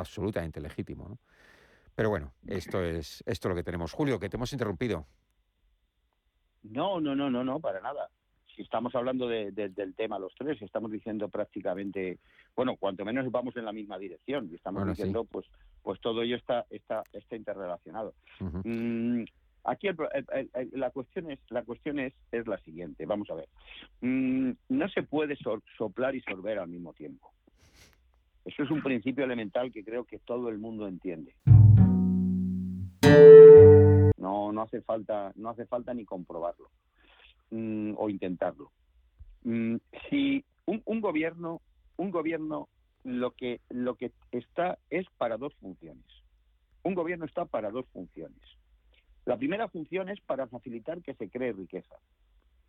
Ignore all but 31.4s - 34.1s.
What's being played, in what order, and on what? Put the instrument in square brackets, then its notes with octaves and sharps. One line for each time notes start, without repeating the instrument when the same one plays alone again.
[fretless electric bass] B1 G#2 D3
F#2 F#3 B3
[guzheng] D3 [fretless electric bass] E3 C4
[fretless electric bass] G2